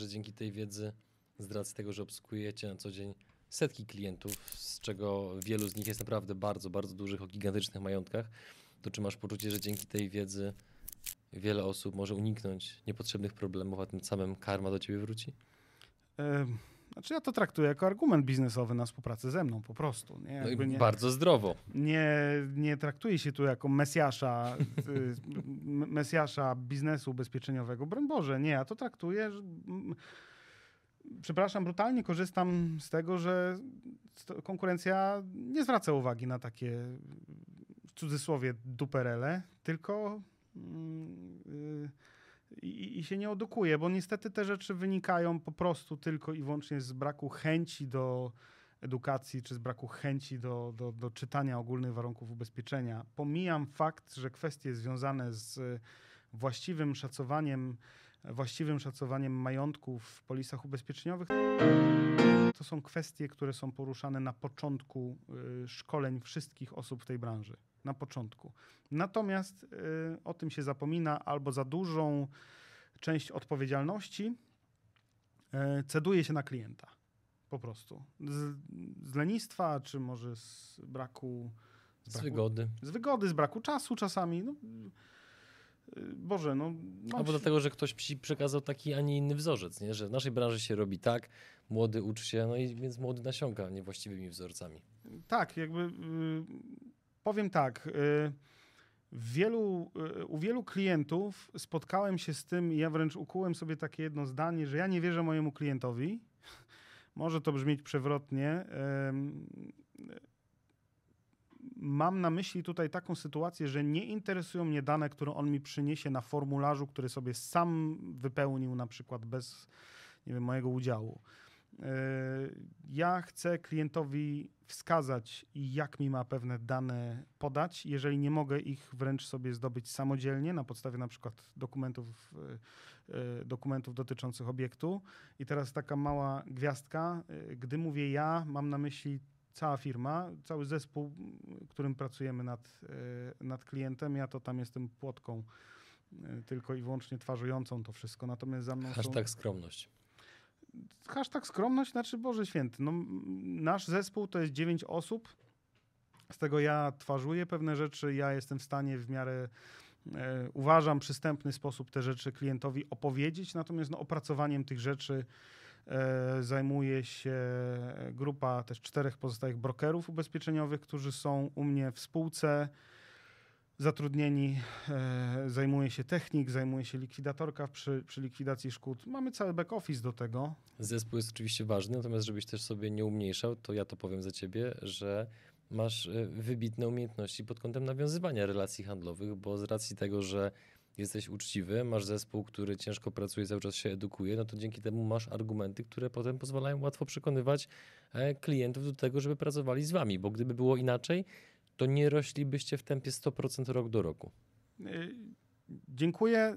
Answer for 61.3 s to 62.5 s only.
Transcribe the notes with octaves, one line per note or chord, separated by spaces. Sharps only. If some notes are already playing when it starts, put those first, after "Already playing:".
Already playing: G#3 C4 C5
C3 D#3 A#3 D#4
A#2 F3 A#3 F4 A#4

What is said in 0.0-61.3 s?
że dzięki tej wiedzy z racji tego, że obsługujecie na co dzień setki klientów, z czego wielu z nich jest naprawdę bardzo, bardzo dużych, o gigantycznych majątkach, to czy masz poczucie, że dzięki tej wiedzy wiele osób może uniknąć niepotrzebnych problemów, a tym samym karma do ciebie wróci? Znaczy ja to traktuję jako argument biznesowy na współpracę ze mną po prostu. Nie? No nie, bardzo zdrowo. Nie, nie traktuję się tu jako mesjasza, y, mesjasza biznesu ubezpieczeniowego. Broń Boże, nie, ja to traktuję... Że przepraszam, brutalnie korzystam z tego, że konkurencja nie zwraca uwagi na takie w cudzysłowie duperele, tylko yy, i, i się nie odukuje, bo niestety te rzeczy wynikają po prostu tylko i wyłącznie z braku chęci do edukacji, czy z braku chęci do, do, do czytania ogólnych warunków ubezpieczenia. Pomijam fakt, że kwestie związane z właściwym szacowaniem właściwym szacowaniem majątków w polisach ubezpieczeniowych